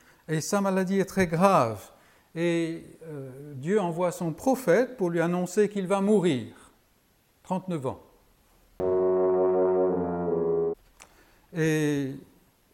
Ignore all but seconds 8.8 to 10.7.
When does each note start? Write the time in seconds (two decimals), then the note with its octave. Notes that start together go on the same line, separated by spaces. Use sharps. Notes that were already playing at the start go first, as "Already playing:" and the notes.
Already playing: F#2
9.89 F2
10.28 E2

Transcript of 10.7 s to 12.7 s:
Et